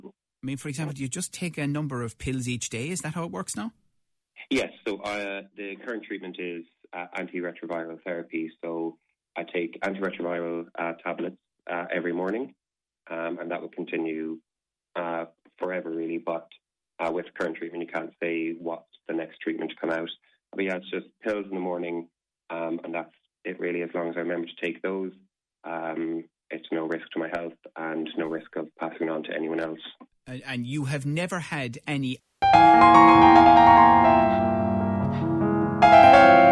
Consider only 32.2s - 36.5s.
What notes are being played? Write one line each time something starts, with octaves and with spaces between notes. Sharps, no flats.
G5
E3 F5 G#5
A#3
G#5 C6
E3 A#5 C#6
G#5 C6
E2
G5 A#5
E4 F5 G#5
F5 G#5
A#3 G5 A#5
A#5 C#6
A#3 G#5 C6
A#2
E5 G5
G2
A#3
G2
A#3
C#3
E3
G#3
E3
E4 F5 G#5
E5 G5
C4 E5 G5
C#5 F5
F3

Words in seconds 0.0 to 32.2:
I mean, for example, do you just take a number of pills each day? Is that how it works now? Yes. So uh, the current treatment is uh, antiretroviral therapy. So I take antiretroviral uh, tablets uh, every morning, um, and that will continue uh, forever, really. But with current treatment, you can't say what's the next treatment to come out. But yeah, it's just pills in the morning, um, and that's it really. As long as I remember to take those, um, it's no risk to my health and no risk of passing on to anyone else. And you have never had any